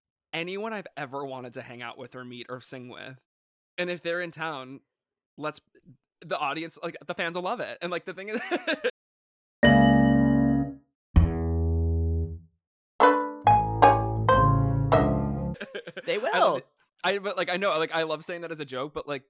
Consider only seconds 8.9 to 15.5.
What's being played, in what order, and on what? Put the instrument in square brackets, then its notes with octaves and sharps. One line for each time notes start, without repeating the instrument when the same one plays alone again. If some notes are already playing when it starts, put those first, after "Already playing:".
[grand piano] C#2 C#3 F#7 [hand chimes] A#3 D5 A#6
[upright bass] E2
[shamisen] A3 D4 B4
[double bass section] A1 A2 [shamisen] G#5
[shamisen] G4 C#5 G#5
[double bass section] A1 C#3 [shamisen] C5
[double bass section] C#2 F3 [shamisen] D3 D#5 E5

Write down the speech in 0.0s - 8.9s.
anyone i've ever wanted to hang out with or meet or sing with and if they're in town let's the audience like the fans will love it and like the thing is